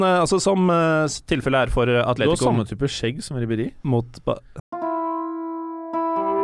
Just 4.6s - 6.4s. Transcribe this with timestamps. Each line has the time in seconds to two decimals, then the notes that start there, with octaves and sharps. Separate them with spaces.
4.72 F4
4.82 E4
5.93 E4
6.16 G3